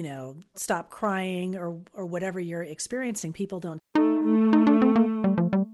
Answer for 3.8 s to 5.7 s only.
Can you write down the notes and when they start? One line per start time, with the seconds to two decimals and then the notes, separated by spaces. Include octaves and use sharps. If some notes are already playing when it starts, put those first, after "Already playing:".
3.95 A3 D#4
4.24 A3
4.53 D#4
4.67 D4
4.82 C4
4.96 A#3
5.24 G3
5.38 F3
5.53 G3